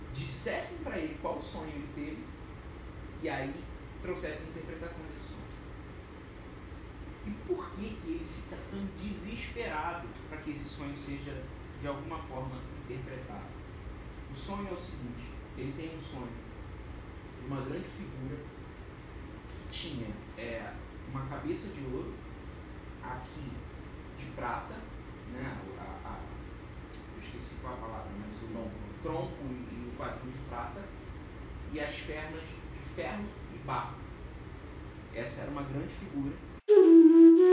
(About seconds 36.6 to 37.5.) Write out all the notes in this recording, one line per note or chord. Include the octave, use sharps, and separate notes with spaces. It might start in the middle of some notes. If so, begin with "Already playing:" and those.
G#4
F#4
E4
D#4
E4
F#4